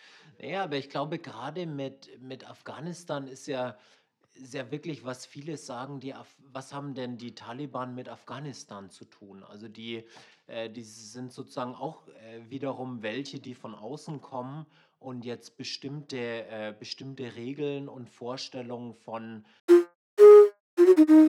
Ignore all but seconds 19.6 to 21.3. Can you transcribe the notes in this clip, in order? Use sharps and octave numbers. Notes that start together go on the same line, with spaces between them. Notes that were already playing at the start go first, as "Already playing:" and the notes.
F4
G#4
F4
F#4
D#4
D#4